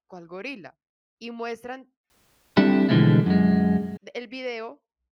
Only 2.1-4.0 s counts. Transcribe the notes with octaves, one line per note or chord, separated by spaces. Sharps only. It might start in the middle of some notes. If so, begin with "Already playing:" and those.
G3 C4 D4 E4 G4 A4
B2 D3 E3 F3 G#3 A3
F#2 G#3